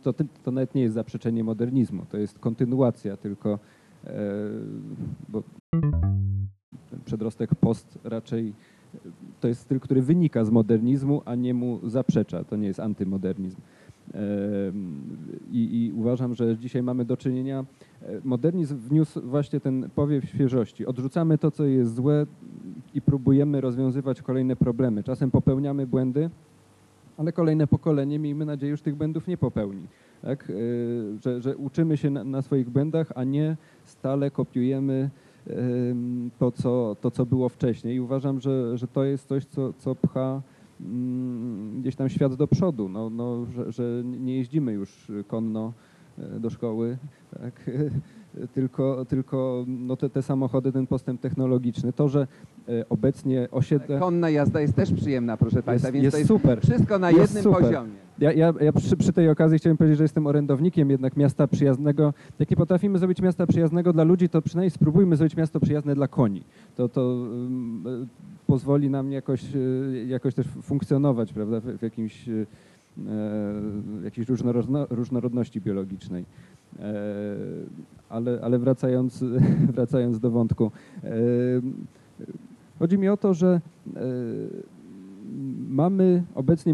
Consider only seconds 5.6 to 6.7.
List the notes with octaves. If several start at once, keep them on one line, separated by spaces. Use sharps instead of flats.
E3
D3
E2
G2